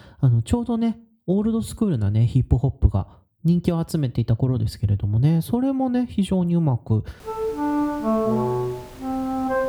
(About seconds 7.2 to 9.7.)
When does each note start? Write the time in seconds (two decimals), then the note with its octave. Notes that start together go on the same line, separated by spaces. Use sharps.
7.24 A4
7.50 D4
8.02 A3
8.27 B2
8.94 C4
9.49 C5